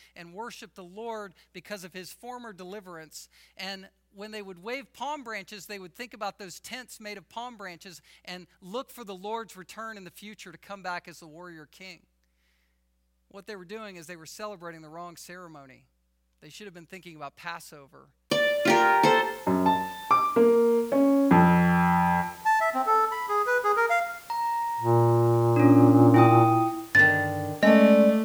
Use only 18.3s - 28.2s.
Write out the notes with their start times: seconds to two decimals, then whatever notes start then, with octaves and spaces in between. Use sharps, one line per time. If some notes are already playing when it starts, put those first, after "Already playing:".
18.31 D5
18.65 F4 G4 A#4
19.03 A4 C5
19.47 F#2
19.66 A5
20.11 D6
20.36 A#3
20.92 C#4
21.31 F2
22.45 A5
22.61 E5
22.75 C4
22.86 A4
23.12 B5
23.29 G#4
23.47 B4
23.64 G#4
23.77 A#4
23.90 F5
24.30 A#5
24.79 A#2
25.56 C#4 D4
26.14 E4 G5 D#6
26.95 G2 D3 D#3 A6
27.63 G#3 A3 C#4 D5 D#5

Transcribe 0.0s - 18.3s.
and worship the Lord because of his former deliverance. And when they would wave palm branches, they would think about those tents made of palm branches and look for the Lord's return in the future to come back as the warrior king. What they were doing is they were celebrating the wrong ceremony. They should have been thinking about Passover,